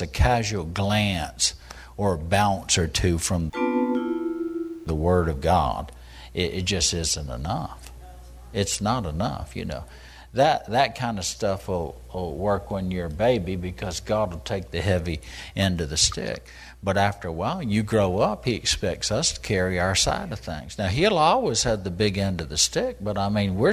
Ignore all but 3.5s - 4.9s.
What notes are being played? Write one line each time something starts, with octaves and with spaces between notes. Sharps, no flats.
B3 C4 D4 F4 B4 A5
E4 F4